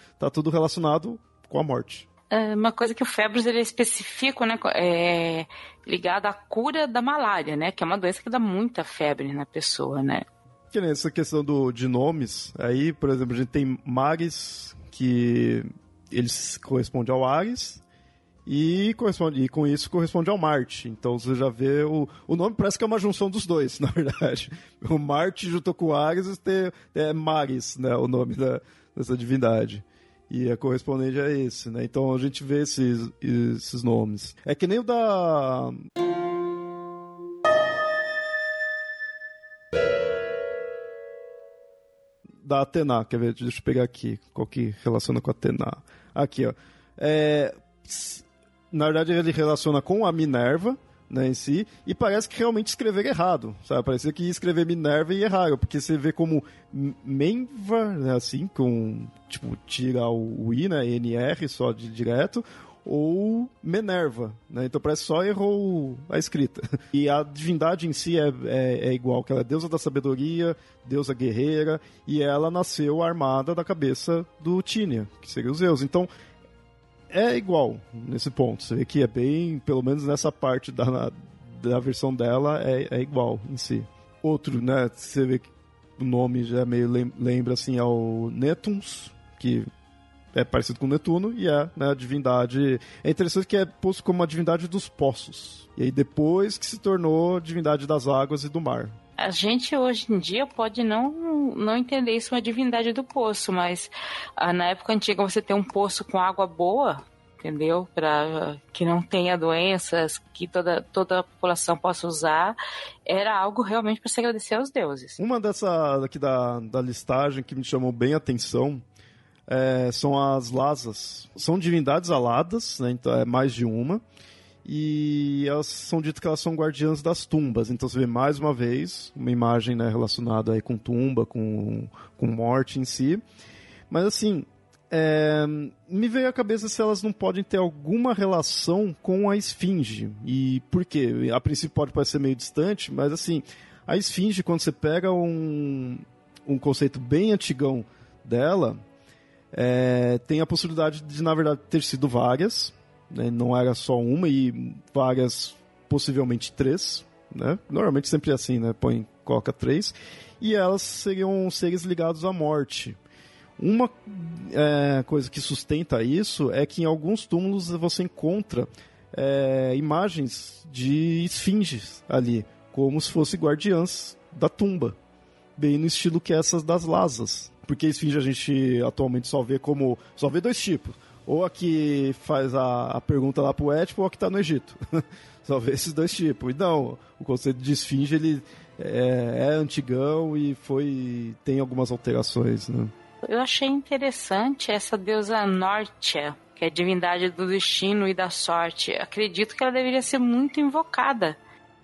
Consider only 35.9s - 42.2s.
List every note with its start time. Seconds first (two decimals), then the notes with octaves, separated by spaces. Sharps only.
35.96 F3 F4
37.45 D#5 A6
39.73 A#4 B4 C#5 E5